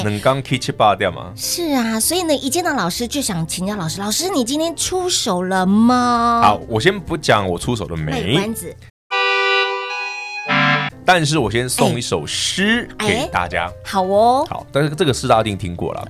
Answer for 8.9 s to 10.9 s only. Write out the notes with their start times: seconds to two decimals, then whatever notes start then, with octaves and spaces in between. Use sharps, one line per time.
9.11 G4 B4 G5 B5
9.89 G#5
10.48 D3 G3 A#3 C4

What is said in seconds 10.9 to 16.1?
但是我先送一首诗给大家。好哦，好，但是这个诗大家一定听过了。